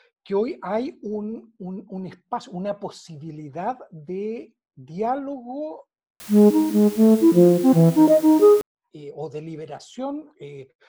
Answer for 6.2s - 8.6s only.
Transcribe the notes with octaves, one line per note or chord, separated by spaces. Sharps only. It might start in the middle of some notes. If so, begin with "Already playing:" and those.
G#3
D#4
G#3
A3
E4
F3
C4
E3
D#4
D#5
D#4
G#4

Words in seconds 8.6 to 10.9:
eh, o deliberación eh,